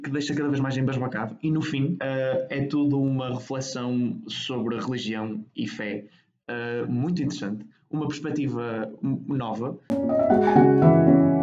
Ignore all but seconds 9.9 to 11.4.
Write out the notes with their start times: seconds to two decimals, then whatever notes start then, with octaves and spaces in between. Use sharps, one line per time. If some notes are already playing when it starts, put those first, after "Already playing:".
Already playing: A#2 A#3 C#4
10.03 A#2
10.09 D#5
10.19 E5
10.30 G#3 F#4 F#5
10.47 G#5
10.55 C#3 F#4 F#5
10.82 E3 E4 E5
11.07 C#4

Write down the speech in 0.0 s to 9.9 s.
que deixa cada vez mais embasbacado. E no fim uh, é tudo uma reflexão sobre religião e fé uh, muito interessante, uma perspectiva nova